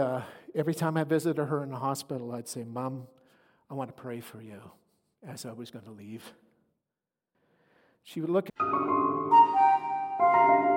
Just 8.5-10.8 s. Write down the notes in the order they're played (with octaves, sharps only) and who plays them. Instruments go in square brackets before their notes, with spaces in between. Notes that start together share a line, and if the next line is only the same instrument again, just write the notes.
[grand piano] D#6
C#6
C6
[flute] A#5
G5
[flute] F5 [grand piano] C6
[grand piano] A#5
F5